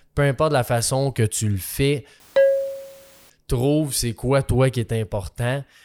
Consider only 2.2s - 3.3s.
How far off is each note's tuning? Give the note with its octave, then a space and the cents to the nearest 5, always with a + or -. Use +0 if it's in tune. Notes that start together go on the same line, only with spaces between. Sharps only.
C#5 -25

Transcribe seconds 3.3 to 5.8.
trouve c'est quoi toi qui est important,